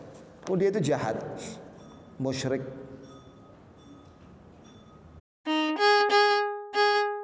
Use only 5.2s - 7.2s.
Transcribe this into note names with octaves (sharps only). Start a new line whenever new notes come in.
D#4
G#4
G#4
G#4